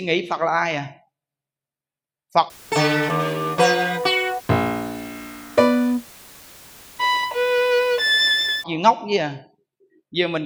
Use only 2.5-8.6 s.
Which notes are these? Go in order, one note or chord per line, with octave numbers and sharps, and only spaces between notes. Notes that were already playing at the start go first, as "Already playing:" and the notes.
D3 A4
D#2
F3 B4
F#4
A#1
B3 B4 D5 B5
B5
B4
A6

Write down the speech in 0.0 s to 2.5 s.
nghĩ phật là ai à? Phật